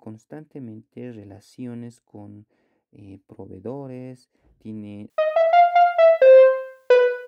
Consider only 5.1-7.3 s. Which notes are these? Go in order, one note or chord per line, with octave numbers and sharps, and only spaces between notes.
D#5
E5
F5
F5
E5
C5
B4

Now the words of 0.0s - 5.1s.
constantemente relaciones con eh, proveedores, tiene